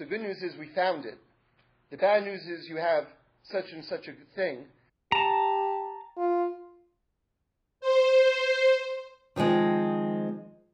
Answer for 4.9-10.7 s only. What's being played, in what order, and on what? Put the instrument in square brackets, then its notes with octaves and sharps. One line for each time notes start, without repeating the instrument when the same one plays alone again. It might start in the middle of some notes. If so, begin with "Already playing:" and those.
[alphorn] G4 [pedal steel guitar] A5 A#5
[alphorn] F4
[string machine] C5
[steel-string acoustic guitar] D#3 F3 G3 G#3 C4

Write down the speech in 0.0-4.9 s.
The good news is we found it. The bad news is you have such and such a thing.